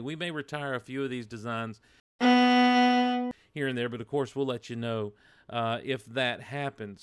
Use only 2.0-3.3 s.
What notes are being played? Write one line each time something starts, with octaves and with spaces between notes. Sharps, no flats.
B3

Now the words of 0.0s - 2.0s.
We may retire a few of these designs